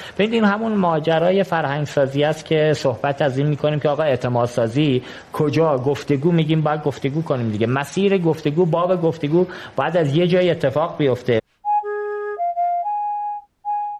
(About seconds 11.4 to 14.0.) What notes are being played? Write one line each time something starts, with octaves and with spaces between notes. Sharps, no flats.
G#5
G#4
F5
F5
G#5
G#5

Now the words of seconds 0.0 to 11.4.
ببینید این همون ماجرای فرهنگ سازی است که صحبت از این می‌کنیم که آقا اعتماد سازی کجا؟ گفتگو میگیم باید گفتگو کنیم دیگه. مسیر گفتگو باب گفتگو باید از یه جای اتفاق بیفته.